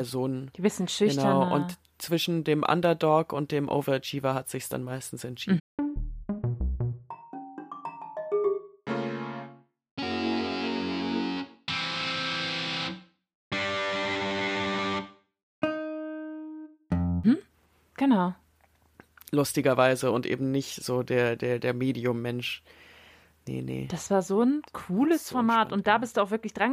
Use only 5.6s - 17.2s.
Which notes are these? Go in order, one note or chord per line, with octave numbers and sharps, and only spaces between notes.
D4
D#1
G#3
B2
C2
B2
A#5
C#4
D4
D6
A#5
A5
D#5
G#4
G4
C#3 A3 A#3 C#4 F4
A#3 C#4 E4 F#4 G#4
E3 C4
G3 D4
D#4
F2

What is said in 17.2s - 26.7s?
Mhm. genau. Lustigerweise und eben nicht so der, der, der Medium-Mensch. Nee, nee. Das war so ein cooles So Format spannend, und da bist du auch wirklich dran